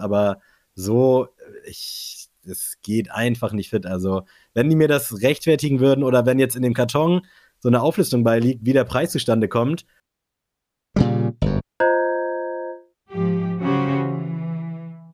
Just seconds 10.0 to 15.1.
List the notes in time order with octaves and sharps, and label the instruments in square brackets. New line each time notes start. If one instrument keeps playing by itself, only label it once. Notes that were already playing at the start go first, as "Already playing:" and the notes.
[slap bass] A#2 C#3 G3
G1 F#2
[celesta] F4 C5 D#5 A#5 G6 G#6
[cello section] G#2 F3 G4
C#3 F#3 C#4 F#4 G4 C5
E3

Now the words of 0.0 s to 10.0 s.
Aber so, ich, es geht einfach nicht fit. Also, wenn die mir das rechtfertigen würden oder wenn jetzt in dem Karton so eine Auflistung beiliegt, wie der Preis zustande kommt